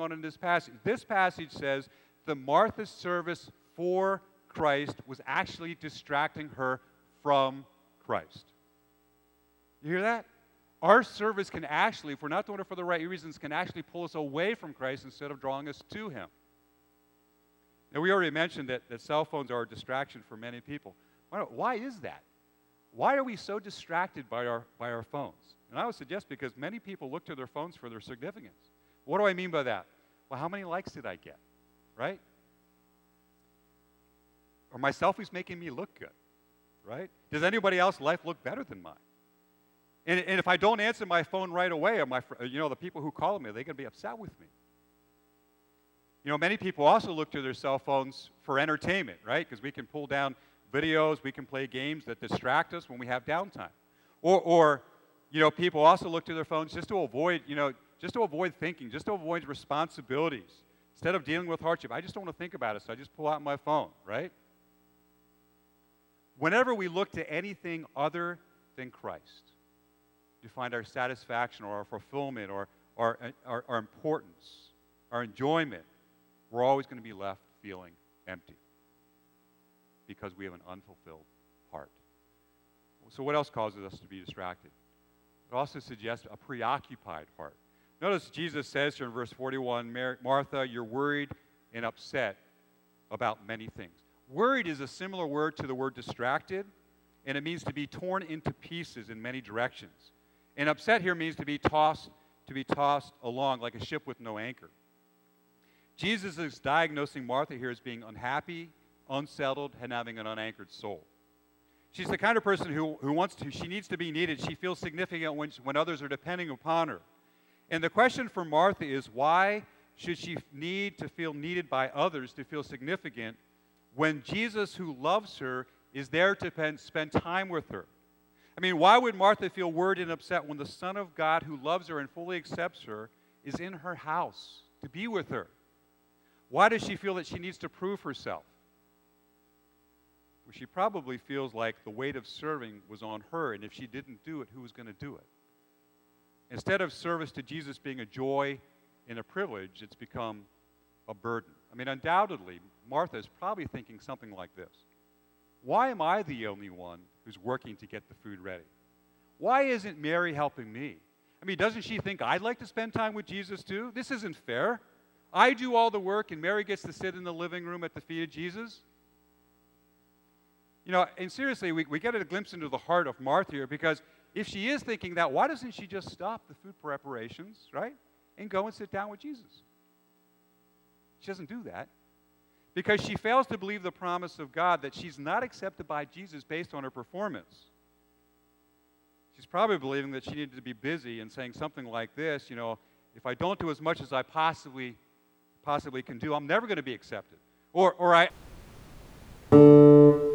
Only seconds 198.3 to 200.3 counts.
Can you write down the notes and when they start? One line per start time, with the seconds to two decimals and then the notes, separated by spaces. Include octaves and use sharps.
199.52 D3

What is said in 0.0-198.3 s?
on in this passage. This passage says the Martha's service for Christ was actually distracting her from Christ. You hear that? Our service can actually, if we're not doing it for the right reasons, can actually pull us away from Christ instead of drawing us to Him. Now, we already mentioned that, that cell phones are a distraction for many people. Why is that? Why are we so distracted by our, by our phones? And I would suggest because many people look to their phones for their significance. What do I mean by that? Well, how many likes did I get? Right? Are my selfies making me look good? Right? Does anybody else's life look better than mine? And, and if I don't answer my phone right away, my, you know, the people who call me, they're going to be upset with me. You know, many people also look to their cell phones for entertainment, right? Because we can pull down videos, we can play games that distract us when we have downtime. Or, or, you know, people also look to their phones just to avoid, you know, just to avoid thinking, just to avoid responsibilities. Instead of dealing with hardship, I just don't want to think about it, so I just pull out my phone, right? Whenever we look to anything other than Christ to find our satisfaction or our fulfillment or our, our, our importance, our enjoyment, we're always going to be left feeling empty because we have an unfulfilled heart. So, what else causes us to be distracted? It also suggests a preoccupied heart. Notice Jesus says here in verse 41 Martha, you're worried and upset about many things. Worried is a similar word to the word distracted, and it means to be torn into pieces in many directions. And upset here means to be tossed, to be tossed along like a ship with no anchor. Jesus is diagnosing Martha here as being unhappy, unsettled, and having an unanchored soul. She's the kind of person who, who wants to, she needs to be needed. She feels significant when, when others are depending upon her. And the question for Martha is why should she need to feel needed by others to feel significant when Jesus, who loves her, is there to spend time with her? I mean, why would Martha feel worried and upset when the Son of God, who loves her and fully accepts her, is in her house to be with her? Why does she feel that she needs to prove herself? Well, she probably feels like the weight of serving was on her, and if she didn't do it, who was going to do it? Instead of service to Jesus being a joy and a privilege, it's become a burden. I mean, undoubtedly, Martha is probably thinking something like this Why am I the only one who's working to get the food ready? Why isn't Mary helping me? I mean, doesn't she think I'd like to spend time with Jesus too? This isn't fair. I do all the work, and Mary gets to sit in the living room at the feet of Jesus. You know, and seriously, we, we get a glimpse into the heart of Martha here because if she is thinking that, why doesn't she just stop the food preparations, right? And go and sit down with Jesus? She doesn't do that because she fails to believe the promise of God that she's not accepted by Jesus based on her performance. She's probably believing that she needed to be busy and saying something like this, you know, if I don't do as much as I possibly possibly can do, I'm never going to be accepted. Or, or I,